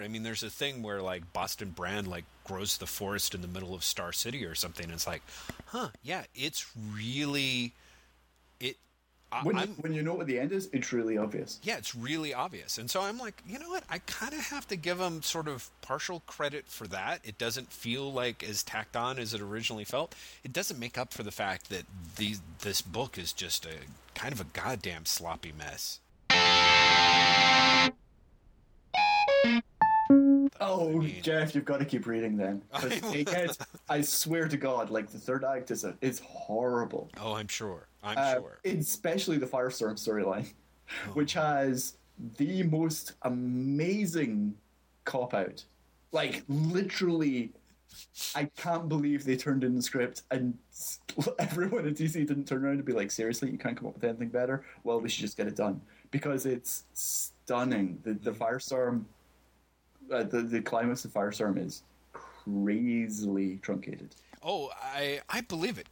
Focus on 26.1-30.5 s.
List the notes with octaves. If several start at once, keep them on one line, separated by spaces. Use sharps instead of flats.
C4 A4
F#5 G#5
C#5
A#3
A5
C#4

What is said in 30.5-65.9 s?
Oh, I Jeff, you've got to keep reading then. I it gets- I swear to God, like the third act is a, is horrible. Oh, I'm sure. I'm Uh, sure. Especially the Firestorm storyline, which has the most amazing cop out. Like, literally, I can't believe they turned in the script and everyone at DC didn't turn around and be like, seriously, you can't come up with anything better? Well, we should just get it done. Because it's stunning. The, the Firestorm, uh, the, the climax of Firestorm is crazily truncated. Oh, I I believe it